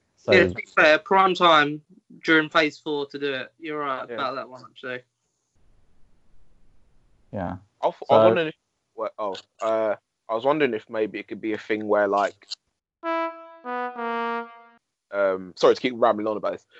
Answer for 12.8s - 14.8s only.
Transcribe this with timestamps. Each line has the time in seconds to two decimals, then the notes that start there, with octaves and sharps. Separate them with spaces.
13.04 E4
13.65 B3
13.97 A#3